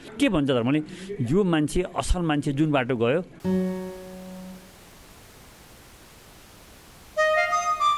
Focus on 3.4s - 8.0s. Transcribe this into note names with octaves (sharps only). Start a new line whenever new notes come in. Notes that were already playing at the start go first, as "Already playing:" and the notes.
F#3
D#5
F5
D#6
D6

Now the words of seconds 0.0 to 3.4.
के भन्छ धर्मले? जो मान्छे असल मान्छे जुन बाटो गयो